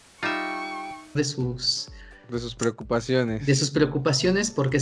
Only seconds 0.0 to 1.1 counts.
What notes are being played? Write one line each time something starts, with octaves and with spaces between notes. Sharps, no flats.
G3 D#4 F4 E5 G5 C#6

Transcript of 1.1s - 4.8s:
de sus de sus preocupaciones. De sus preocupaciones porque